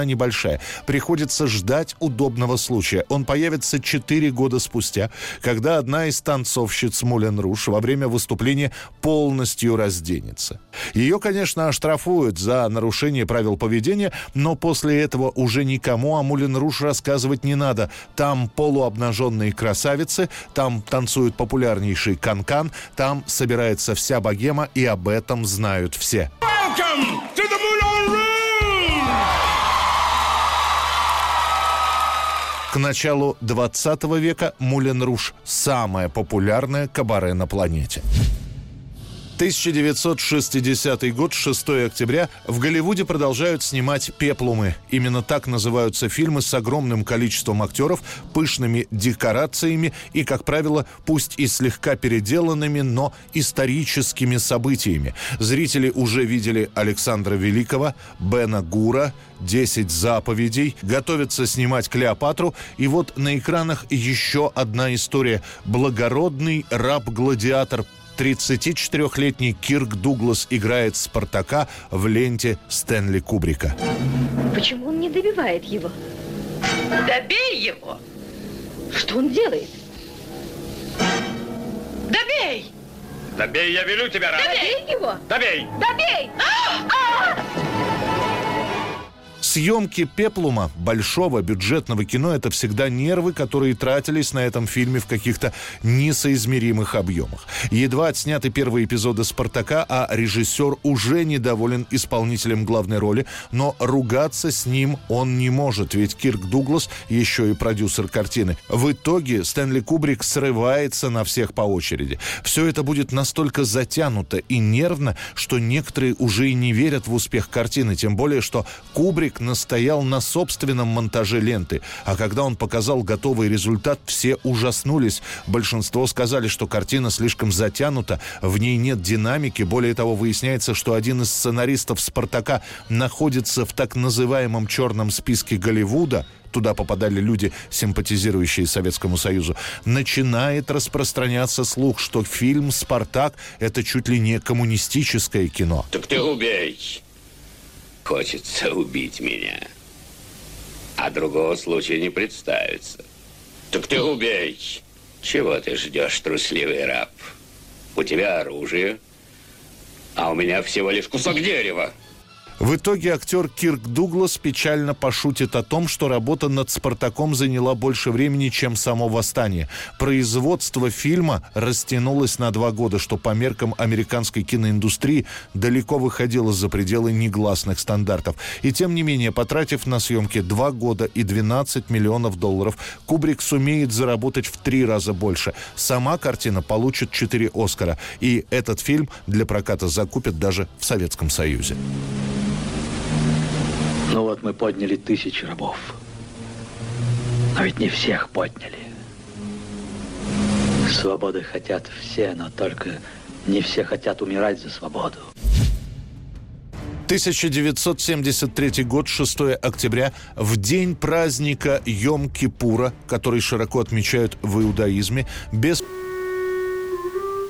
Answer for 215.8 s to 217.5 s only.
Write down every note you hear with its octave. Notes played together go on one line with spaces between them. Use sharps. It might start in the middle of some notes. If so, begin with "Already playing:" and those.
Already playing: F#4
F4
F#4
G4